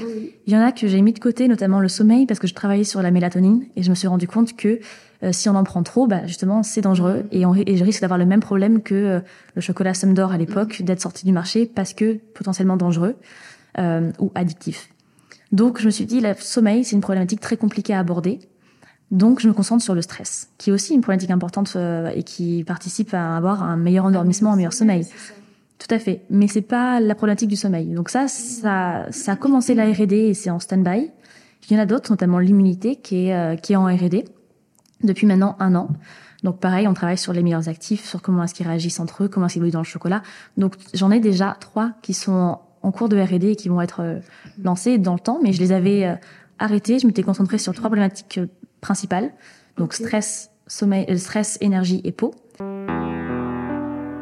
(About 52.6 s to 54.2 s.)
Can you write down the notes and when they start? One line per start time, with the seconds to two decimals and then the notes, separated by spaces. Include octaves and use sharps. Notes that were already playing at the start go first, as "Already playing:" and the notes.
Already playing: G3
52.88 E2
53.29 B2
53.69 D4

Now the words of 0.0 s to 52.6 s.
Oui. Il y en a que j'ai mis de côté, notamment le sommeil, parce que je travaillais sur la mélatonine et je me suis rendu compte que euh, si on en prend trop, bah, justement, c'est dangereux et, on, et je risque d'avoir le même problème que euh, le chocolat Somme d'or à l'époque, d'être sorti du marché parce que potentiellement dangereux euh, ou addictif. Donc, je me suis dit, le sommeil, c'est une problématique très compliquée à aborder. Donc, je me concentre sur le stress, qui est aussi une problématique importante euh, et qui participe à avoir un meilleur endormissement, un meilleur sommeil. Tout à fait. Mais c'est pas la problématique du sommeil. Donc ça, ça, ça a commencé la R&D et c'est en stand-by. Il y en a d'autres, notamment l'immunité qui est, euh, qui est en R&D depuis maintenant un an. Donc pareil, on travaille sur les meilleurs actifs, sur comment est-ce qu'ils réagissent entre eux, comment est-ce qu'ils dans le chocolat. Donc j'en ai déjà trois qui sont en, cours de R&D et qui vont être euh, lancés dans le temps, mais je les avais euh, arrêtés. Je m'étais concentrée sur trois problématiques euh, principales. Donc stress, sommeil, stress, énergie et peau.